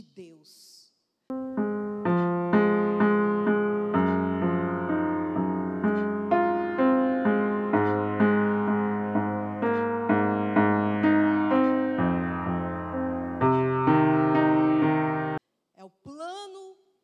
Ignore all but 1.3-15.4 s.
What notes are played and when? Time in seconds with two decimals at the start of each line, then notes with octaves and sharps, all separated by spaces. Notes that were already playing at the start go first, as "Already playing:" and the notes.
Already playing: C4
1.57 G#3
2.05 F3
2.53 G#3
3.00 G#3
3.47 G#3
3.94 F#2
4.42 F3
4.89 D#4
5.36 F#2
5.84 G#3
6.31 F4
6.78 C4
7.25 G#3
7.73 G#2
8.20 G#3
8.68 G#3
9.15 G#2
9.62 A#3
10.09 G#2
10.56 G#2
11.03 D#4
11.51 C4
11.98 F2
12.46 F2
12.93 C4
13.41 C3
13.87 D#3
14.35 D#4
14.82 D#3